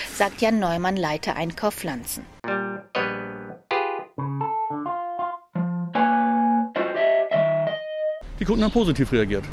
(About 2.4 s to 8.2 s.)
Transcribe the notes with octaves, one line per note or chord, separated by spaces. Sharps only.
A#2 G3
A#1 G3 B3 B4 C#5 D#5
F4 G4 G#4 B4
C#3
A4
D3
F4
F4
F3
A#3 B4 C#5 G#5
F4 F#4 C5 D#5
G4 C#5 D#5 E5
D#3 F3 D#5 E5
D#5